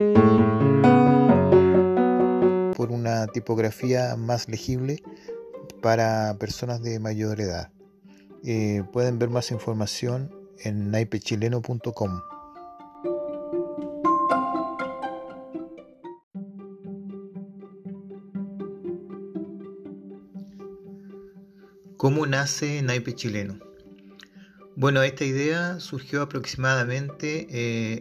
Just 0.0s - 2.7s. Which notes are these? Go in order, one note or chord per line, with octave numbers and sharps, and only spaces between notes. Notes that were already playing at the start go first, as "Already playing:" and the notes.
Already playing: G#3
A2
A2
C#3
B3
C#3
F#2
F#3
F#3
B3
F#3
F#3